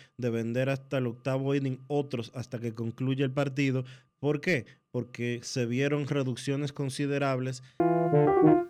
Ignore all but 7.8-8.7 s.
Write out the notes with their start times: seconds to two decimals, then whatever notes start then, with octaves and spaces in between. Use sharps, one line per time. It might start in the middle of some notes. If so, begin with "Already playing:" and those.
Already playing: E3 F4
8.12 D3
8.27 G4
8.37 F#4
8.42 D#3
8.47 F4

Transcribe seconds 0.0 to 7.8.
de vender hasta el octavo inning, otros hasta que concluya el partido. ¿Por qué? Porque se vieron reducciones considerables